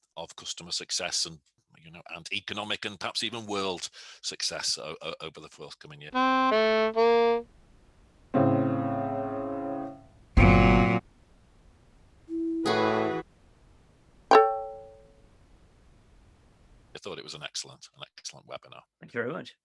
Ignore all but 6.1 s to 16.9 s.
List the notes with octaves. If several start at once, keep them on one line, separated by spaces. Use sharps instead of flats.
C4
A3
A#3
A2 C#3 C4
G1 A#2 F#3 B3 C4
E4
A2 E3 F#4 G#4 B4
A4 C#5 G5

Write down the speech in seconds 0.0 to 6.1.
of customer success and you know and economic and perhaps even world success o- o- over the forthcoming year.